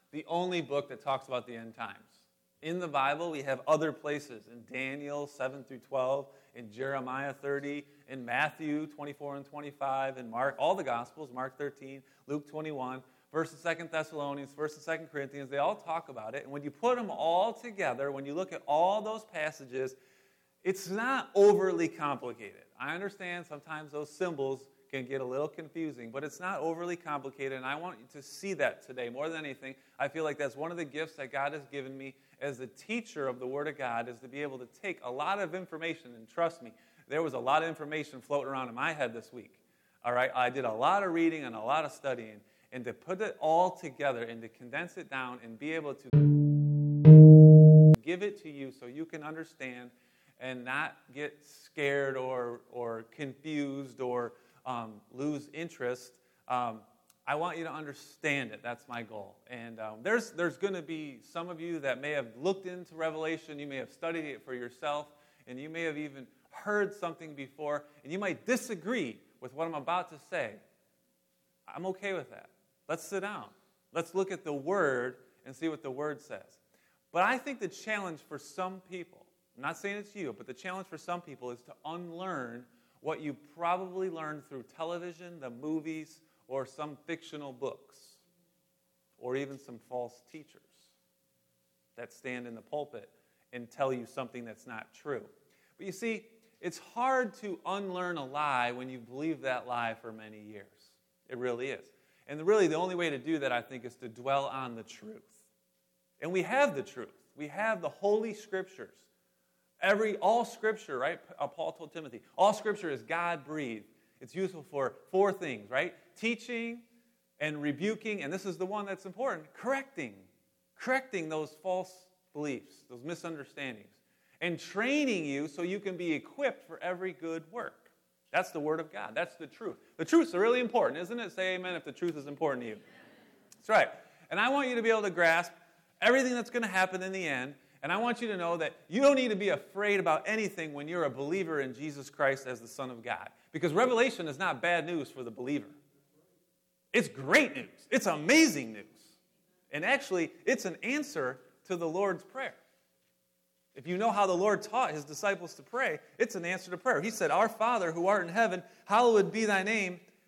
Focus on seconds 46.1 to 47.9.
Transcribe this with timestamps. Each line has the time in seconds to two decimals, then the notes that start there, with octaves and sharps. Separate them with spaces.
46.13 D3
47.05 D#3